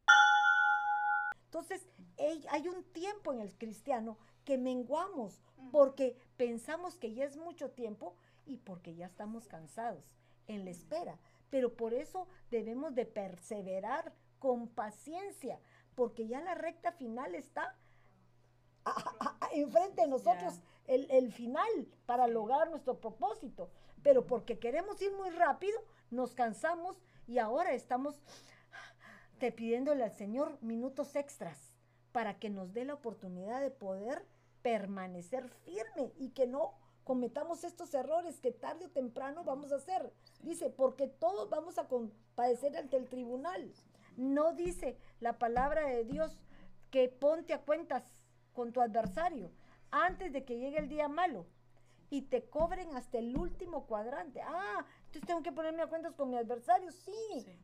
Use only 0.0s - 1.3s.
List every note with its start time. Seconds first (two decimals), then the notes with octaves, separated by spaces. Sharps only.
0.08 G#5 F6 F#6